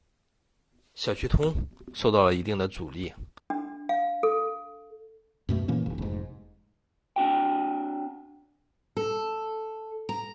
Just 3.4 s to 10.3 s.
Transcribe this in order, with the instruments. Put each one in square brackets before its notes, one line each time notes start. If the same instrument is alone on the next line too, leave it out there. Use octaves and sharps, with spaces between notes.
[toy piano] D4
F5
A4
[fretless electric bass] F#2 B2 A3
A#2 E3 A#3 C#4
F1
F1 G#2
[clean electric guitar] C4 D4 F#4 G5
[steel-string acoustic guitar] A4
A#5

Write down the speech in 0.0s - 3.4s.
小区通受到了一定的阻力，